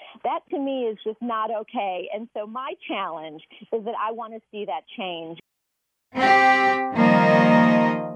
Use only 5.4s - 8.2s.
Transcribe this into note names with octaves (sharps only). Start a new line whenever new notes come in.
C4 G4
D#3 F3 G3 A#3 D#5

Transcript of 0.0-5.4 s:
That to me is just not okay. And so my challenge is that I want to see that change.